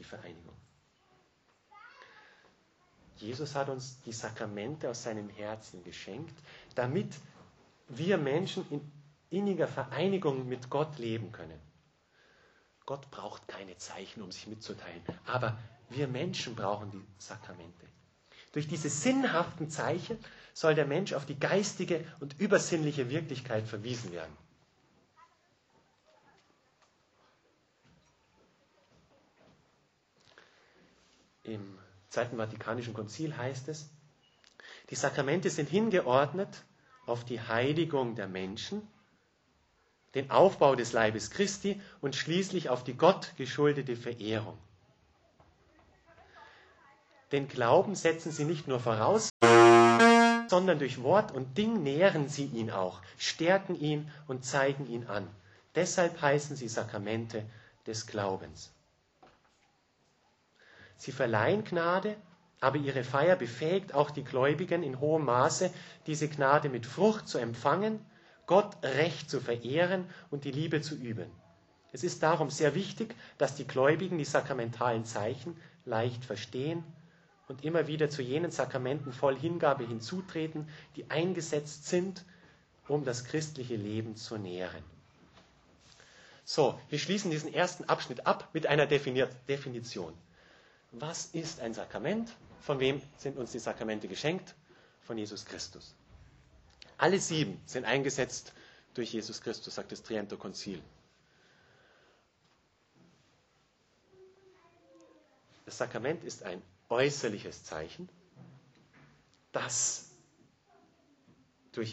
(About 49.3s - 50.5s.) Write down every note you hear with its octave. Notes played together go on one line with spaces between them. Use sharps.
A#2
A#3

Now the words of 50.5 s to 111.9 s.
sondern durch Wort und Ding nähren sie ihn auch, stärken ihn und zeigen ihn an. Deshalb heißen sie Sakramente des Glaubens. Sie verleihen Gnade, aber ihre Feier befähigt auch die Gläubigen in hohem Maße, diese Gnade mit Frucht zu empfangen, Gott recht zu verehren und die Liebe zu üben. Es ist darum sehr wichtig, dass die Gläubigen die sakramentalen Zeichen leicht verstehen und immer wieder zu jenen Sakramenten voll Hingabe hinzutreten, die eingesetzt sind, um das christliche Leben zu nähren. So, wir schließen diesen ersten Abschnitt ab mit einer Definition. Was ist ein Sakrament? Von wem sind uns die Sakramente geschenkt? Von Jesus Christus. Alle sieben sind eingesetzt durch Jesus Christus, sagt das Triento Konzil. Das Sakrament ist ein äußerliches Zeichen, das durch